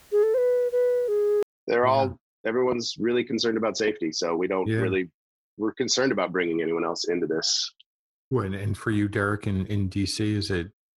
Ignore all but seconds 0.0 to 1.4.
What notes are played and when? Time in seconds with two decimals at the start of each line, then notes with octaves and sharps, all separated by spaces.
0.12 G#4
0.23 A4
0.34 C5
0.38 B4
0.72 B4
1.08 G#4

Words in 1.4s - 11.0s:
they're yeah. all. Everyone's really concerned about safety, so we don't yeah. really we're concerned about bringing anyone else into this. When and for you, Derek, in, in DC, is it?